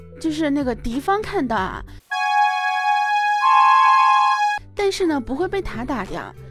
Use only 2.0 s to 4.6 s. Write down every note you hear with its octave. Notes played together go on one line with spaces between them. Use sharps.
F#5 G#5 C#6
A5 C6 C#6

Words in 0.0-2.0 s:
就是那个敌方看到啊，